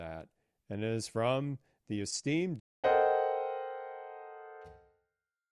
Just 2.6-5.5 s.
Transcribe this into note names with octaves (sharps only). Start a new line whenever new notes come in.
A4 A#4 C5 D#5 F#5 G5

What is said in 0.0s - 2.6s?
that, and it is from the esteemed